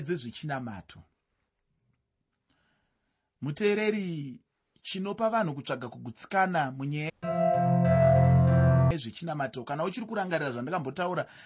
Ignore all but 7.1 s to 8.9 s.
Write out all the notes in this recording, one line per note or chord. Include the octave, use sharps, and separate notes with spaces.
F3 E5
C3
F2 E5
C3
E2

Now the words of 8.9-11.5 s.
yezvechinamato kana uchiri kurangarira zvandakambotaura